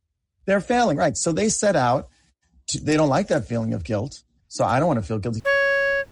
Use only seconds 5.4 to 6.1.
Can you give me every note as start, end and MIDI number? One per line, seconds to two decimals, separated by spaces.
5.45 6.00 73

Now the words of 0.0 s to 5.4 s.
they're failing, right? So they set out. To, they don't like that feeling of guilt. So I don't want to feel guilty.